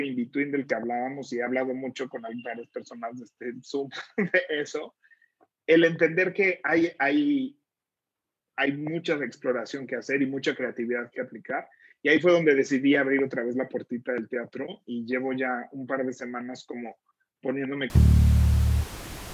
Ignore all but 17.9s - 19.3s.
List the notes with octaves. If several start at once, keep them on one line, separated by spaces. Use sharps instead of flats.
D1